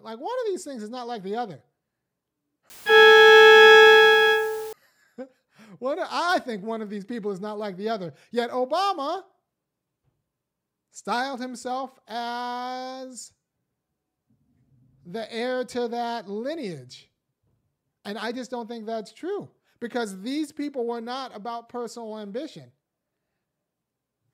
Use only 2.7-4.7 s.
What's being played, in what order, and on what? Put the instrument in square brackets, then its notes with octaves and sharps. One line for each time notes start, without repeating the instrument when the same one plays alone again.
[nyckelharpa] A4 G#5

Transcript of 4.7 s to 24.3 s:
one, I think one of these people is not like the other. Yet Obama styled himself as the heir to that lineage. And I just don't think that's true because these people were not about personal ambition.